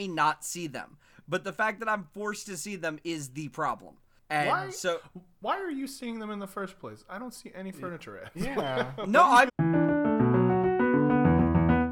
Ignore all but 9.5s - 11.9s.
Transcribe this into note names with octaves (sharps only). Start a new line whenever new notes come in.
E3
D4
D4
A3
B2
F#3
F#4
F#4
B3
D3
B3
E2
E2
E2
B3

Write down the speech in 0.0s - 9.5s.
me not see them. But the fact that I'm forced to see them is the problem. And Why? so Why are you seeing them in the first place? I don't see any furniture ads. Yeah. No, I've